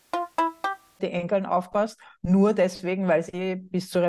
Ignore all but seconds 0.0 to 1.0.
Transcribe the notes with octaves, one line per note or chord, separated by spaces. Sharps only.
F4
E4
G4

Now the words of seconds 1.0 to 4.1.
die Enkeln aufpasst, nur deswegen, weil sie bis zur